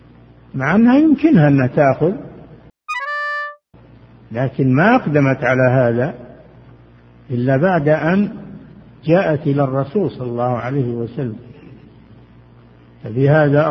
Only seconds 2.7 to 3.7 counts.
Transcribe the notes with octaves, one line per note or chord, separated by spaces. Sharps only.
D#6
B5
C#5
D5